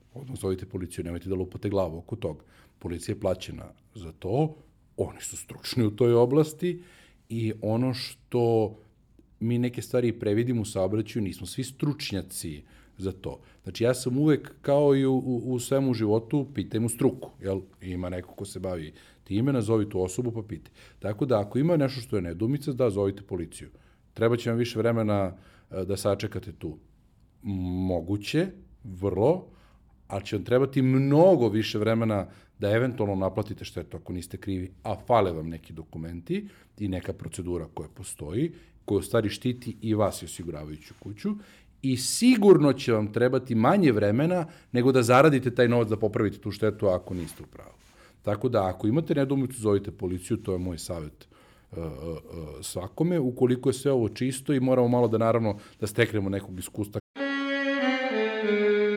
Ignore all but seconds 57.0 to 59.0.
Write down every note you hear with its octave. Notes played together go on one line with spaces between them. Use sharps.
C#4
C4
A3
G#3